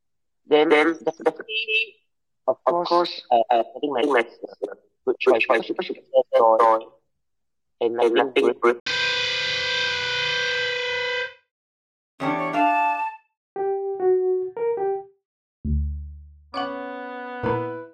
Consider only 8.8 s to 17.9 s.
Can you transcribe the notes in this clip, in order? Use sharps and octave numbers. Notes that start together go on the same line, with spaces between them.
B4 C5
E2 G3 C#4 D4
C#5
D4 F5 A5
G4
F#4
A#4
G4
D2
B3 C#4 F#5 C#6 D6
A#2 A#3 E4 B4 B5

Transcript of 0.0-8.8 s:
Then, then definitely, of course, uh, uh, I think my is a good choice because you can joy, and nothing brings